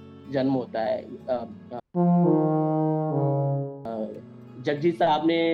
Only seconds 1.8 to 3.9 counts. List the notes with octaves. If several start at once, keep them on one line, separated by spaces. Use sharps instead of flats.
F3
D#3
C#3